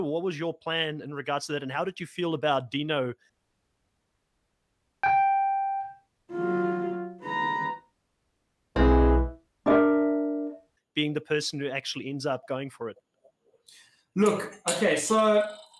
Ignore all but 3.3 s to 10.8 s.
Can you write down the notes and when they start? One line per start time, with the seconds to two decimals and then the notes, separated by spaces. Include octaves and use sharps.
5.03 G5
6.32 F#3 F4
7.22 B4 A#5
8.76 B1 E3 G#3 C4
9.66 D4 A#4 E5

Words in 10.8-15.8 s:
being the person who actually ends up going for it? Look, okay, so